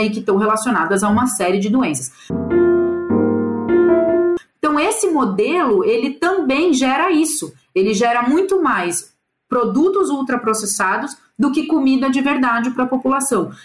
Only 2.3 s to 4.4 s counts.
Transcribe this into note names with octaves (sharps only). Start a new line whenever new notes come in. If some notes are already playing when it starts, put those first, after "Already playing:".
Already playing: F2 C#3 E3 G3 A#3
F4
G#2 G3 A#3
F4
E4
F4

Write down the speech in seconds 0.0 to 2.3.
e que estão relacionadas a uma série de doenças.